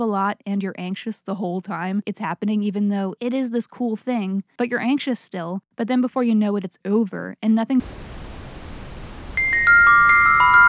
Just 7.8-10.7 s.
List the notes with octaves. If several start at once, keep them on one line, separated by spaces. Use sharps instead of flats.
C7
A#6
F6
D6
C7
E6
B5
F6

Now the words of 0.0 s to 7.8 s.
lot and you're anxious the whole time it's happening, even though it is this cool thing, but you're anxious still. But then before you know it, it's over and nothing